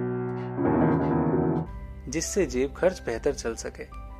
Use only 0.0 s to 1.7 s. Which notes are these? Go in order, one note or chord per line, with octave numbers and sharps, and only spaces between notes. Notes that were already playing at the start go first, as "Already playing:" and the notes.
Already playing: B1 B2
C#2 C#3
D#2 D#3
E2 E3
D#2 D#3
C#2 C#3
D#2 D#3
E2 E3
F#2 F#3
E3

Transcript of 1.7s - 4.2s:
जिससे जेब खर्च बेहतर चल सके।